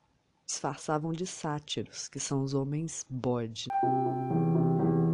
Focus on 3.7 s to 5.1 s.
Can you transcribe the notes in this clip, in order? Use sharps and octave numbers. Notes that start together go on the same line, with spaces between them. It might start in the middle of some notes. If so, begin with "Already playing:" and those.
Already playing: G5
C3
C3
E2
C3
E2